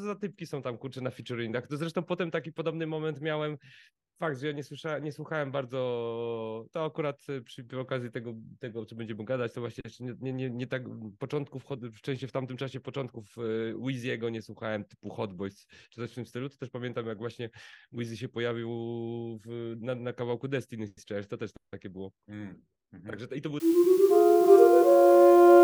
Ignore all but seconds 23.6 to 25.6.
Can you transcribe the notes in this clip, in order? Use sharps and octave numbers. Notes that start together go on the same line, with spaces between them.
E4
F4
F#4
G4
F4 G#4
F#4
F4 G4
A#4
B4
F4 C#5
C#5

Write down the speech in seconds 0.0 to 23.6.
za typki są tam, kurczę, na featuringach. To zresztą potem taki podobny moment miałem, fakt, że ja nie, słysza, nie słuchałem bardzo, to akurat y, przy, przy okazji tego, tego, co będziemy gadać, to właśnie jeszcze nie, nie, nie, nie tak początków, chod- szczęście w tamtym czasie początków y, Weezy'ego nie słuchałem, typu Hot Boys, czy coś w tym stylu, to też pamiętam, jak właśnie Weezy się pojawił w, na, na kawałku Destiny's Child, to też takie było. Mm. Mhm. Także to, i to był